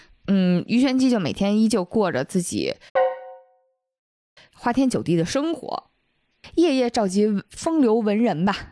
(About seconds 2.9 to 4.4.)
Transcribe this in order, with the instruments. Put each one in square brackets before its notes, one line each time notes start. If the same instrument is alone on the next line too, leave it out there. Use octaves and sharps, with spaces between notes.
[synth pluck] C5 F#5 A#5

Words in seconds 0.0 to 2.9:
嗯，于玄机就每天依旧过着自己